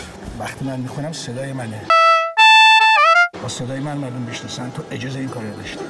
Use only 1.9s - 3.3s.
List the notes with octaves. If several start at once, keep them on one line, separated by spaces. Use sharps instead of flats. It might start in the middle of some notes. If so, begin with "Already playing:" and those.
Already playing: E5
A5
A5
D5
E5
F5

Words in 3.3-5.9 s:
با صدای من مردم بشناسن تو اجازه این کار نداشتی.